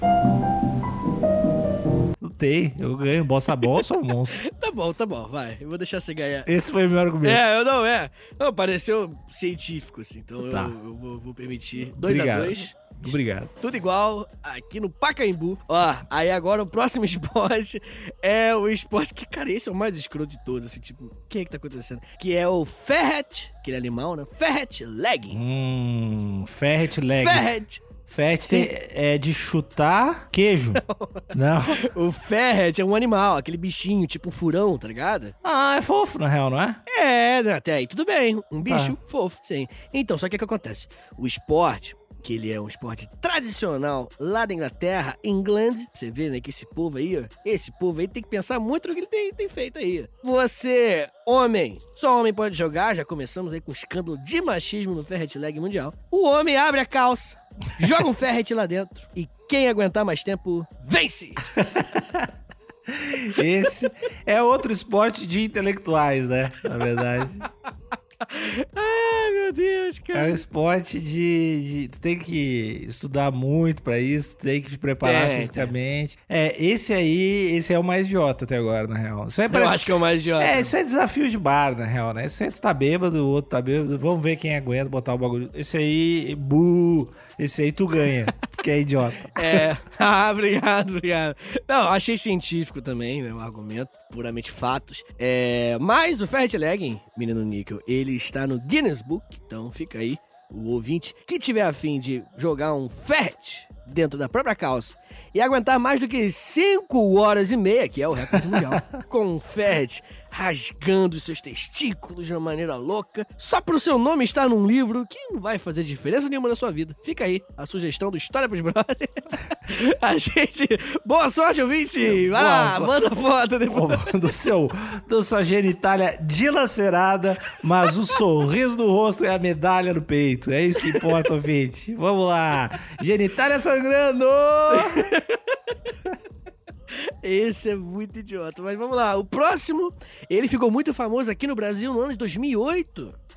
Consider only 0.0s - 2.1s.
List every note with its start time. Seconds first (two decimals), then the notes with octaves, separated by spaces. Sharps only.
0.02 C2 F5
0.22 C3 G3
0.42 C2 G5
0.62 C3 G3
0.83 G1 B5
1.03 G2 D#3 G3
1.23 G1 D#5
1.44 G2 D#3 G3
1.64 G1 D5
1.85 F2 C3 D#3